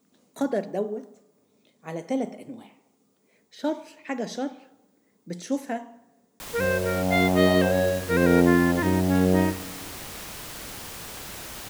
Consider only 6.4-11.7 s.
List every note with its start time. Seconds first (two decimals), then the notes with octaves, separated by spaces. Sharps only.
6.53 A#4
6.60 F#2 C5
6.84 A#4
7.10 F5
7.34 D#5
7.62 C5
7.71 C#5
8.08 F2 A#4
8.17 C5
8.26 A#4
8.45 F4
8.75 F4
8.82 F#2 D#4
9.07 C#4
9.32 D#4